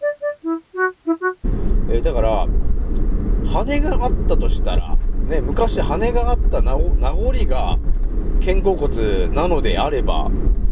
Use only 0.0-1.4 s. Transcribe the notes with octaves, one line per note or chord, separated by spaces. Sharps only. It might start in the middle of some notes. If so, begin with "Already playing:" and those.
D5
D5
E4
F#4
E4
F#4